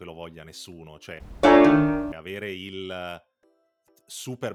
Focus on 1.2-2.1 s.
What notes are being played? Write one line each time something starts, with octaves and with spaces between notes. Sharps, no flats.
A3 D4 F4 C#5 G#5 A#5
D#3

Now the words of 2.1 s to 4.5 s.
avere il super